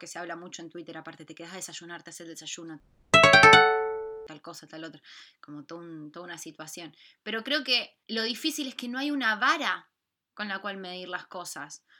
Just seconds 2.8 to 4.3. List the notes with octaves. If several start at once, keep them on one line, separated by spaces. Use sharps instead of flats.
E5
C#5
G5
A4
F#5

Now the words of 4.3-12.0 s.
tal cosa, tal otra, como toda una situación. Pero creo que lo difícil es que no hay una vara con la cual medir las cosas